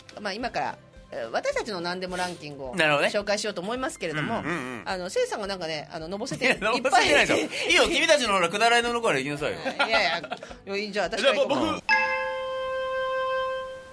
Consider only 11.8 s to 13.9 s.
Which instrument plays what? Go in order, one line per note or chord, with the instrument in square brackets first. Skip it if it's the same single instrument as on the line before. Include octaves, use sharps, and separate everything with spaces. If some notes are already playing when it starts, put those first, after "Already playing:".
[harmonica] C5 [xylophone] A5 G#6 C7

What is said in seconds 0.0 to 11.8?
まあ、今からえー私たちの何でもランキングを紹介しようと思いますけれども、あのせいさんがなんかねあののぼせて いっぱい。関係ないですよいいよ君たちのほらくだらないのから行きなさいよ。いやいやいやじゃあ私じゃあから行こう。